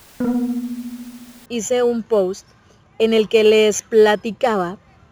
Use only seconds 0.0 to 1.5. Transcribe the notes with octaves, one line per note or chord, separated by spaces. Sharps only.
A#3 B3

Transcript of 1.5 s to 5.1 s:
hice un post en el que les platicaba